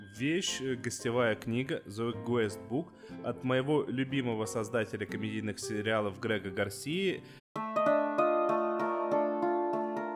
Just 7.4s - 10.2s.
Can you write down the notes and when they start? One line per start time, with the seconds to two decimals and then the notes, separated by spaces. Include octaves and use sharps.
7.56 A3 E5
7.76 D#5
7.86 D4 E5
8.18 F4 D#5
8.49 A3
8.79 A3 A#4
9.11 D4 A4
9.42 F4
9.73 A3
9.97 A#4